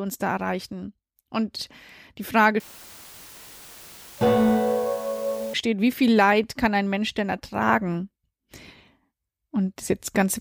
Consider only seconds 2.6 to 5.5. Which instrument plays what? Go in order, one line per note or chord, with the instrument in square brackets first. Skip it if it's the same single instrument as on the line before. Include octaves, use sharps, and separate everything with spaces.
[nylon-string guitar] A3 B4 F#5 [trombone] C#5